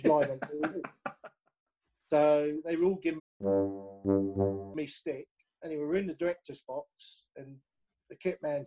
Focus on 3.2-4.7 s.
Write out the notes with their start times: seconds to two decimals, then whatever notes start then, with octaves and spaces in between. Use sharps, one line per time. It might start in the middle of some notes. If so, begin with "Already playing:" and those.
3.42 G2
4.05 G2
4.36 G2